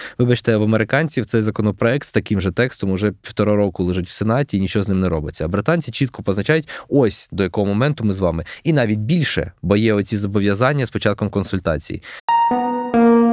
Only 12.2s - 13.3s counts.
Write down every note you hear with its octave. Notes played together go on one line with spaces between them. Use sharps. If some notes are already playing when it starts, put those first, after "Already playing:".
A#5
B3
A#3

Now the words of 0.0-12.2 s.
Вибачте, в американців цей законопроект з таким же текстом уже півтора року лежить в Сенаті і нічого з ним не робиться. А британці чітко позначають, ось до якого моменту ми з вами. І навіть більше, бо є оці зобов'язання з початком консультації.